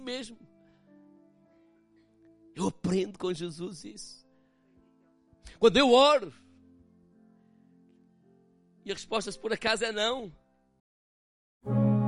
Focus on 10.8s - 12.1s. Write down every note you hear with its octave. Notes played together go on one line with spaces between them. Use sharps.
B2 G#3 C#4